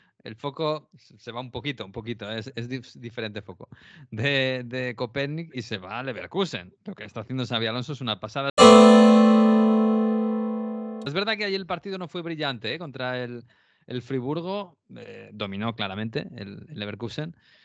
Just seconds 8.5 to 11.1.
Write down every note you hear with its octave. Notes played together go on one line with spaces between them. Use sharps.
A3 B3 C4 D5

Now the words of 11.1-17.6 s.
Es verdad que ayer el partido no fue brillante, ¿eh? Contra el, el Friburgo, eh, dominó claramente el, el Leverkusen.